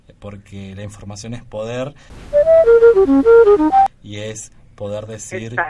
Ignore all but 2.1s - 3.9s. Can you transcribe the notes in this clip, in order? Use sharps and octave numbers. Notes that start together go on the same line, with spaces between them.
D5
E5
A#4
A#4
G4
C#4
A#4
G#4
D#4
G5